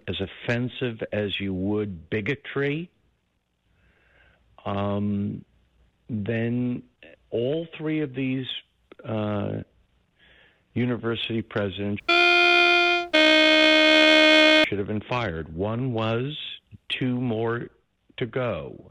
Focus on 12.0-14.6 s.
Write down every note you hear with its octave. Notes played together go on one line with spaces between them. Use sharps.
F4
D#4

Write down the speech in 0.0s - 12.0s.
as offensive as you would bigotry, um, then all three of these uh, university presidents